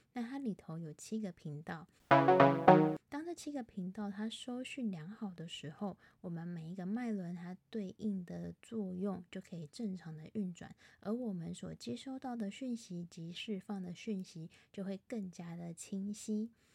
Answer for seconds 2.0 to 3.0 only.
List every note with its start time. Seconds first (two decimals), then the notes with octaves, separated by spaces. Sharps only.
2.11 C#3 E3
2.28 F#3
2.40 C#3 E3
2.68 D#3 F#3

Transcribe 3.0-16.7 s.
当这七个频道它收讯良好的时候，我们每一个脉轮它对应的作用就可以正常的运转，而我们所接收到的讯息及释放的讯息就会更加的清晰。